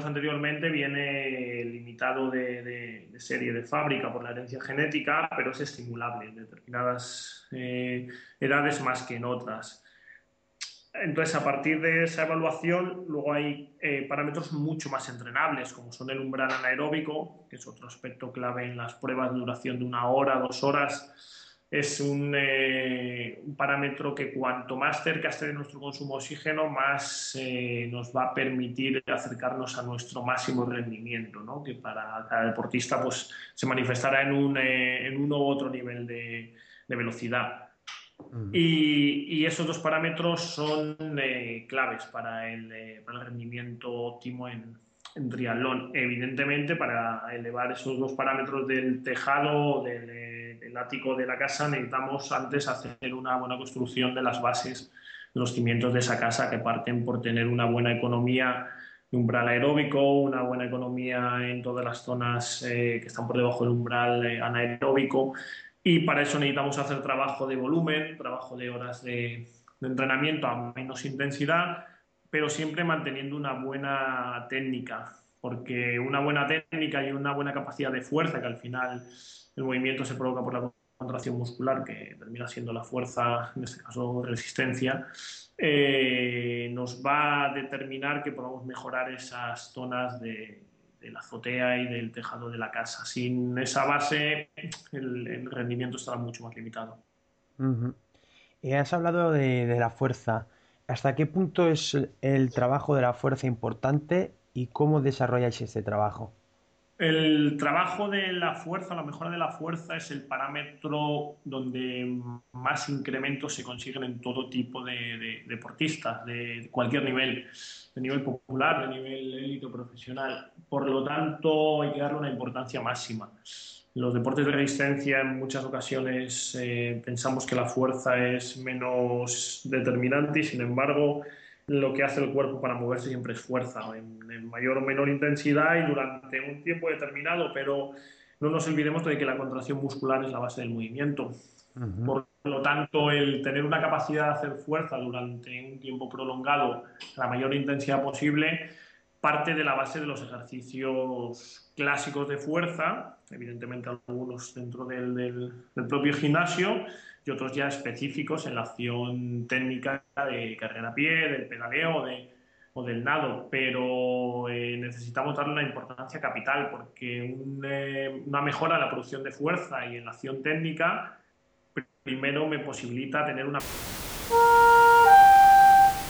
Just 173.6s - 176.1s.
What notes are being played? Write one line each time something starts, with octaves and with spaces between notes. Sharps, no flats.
A#4
G5